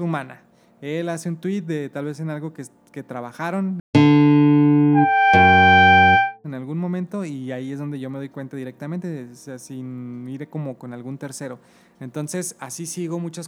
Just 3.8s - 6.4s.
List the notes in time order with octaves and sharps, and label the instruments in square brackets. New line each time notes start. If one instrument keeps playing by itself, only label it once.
[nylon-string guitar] D3
[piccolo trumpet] G5
[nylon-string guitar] F#2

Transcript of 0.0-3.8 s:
humana. Él hace un tweet de tal vez en algo que, que, trabajaron